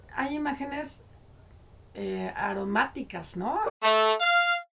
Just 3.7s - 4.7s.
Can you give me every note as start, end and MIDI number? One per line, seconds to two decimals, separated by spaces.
3.83 4.13 57
4.21 4.55 77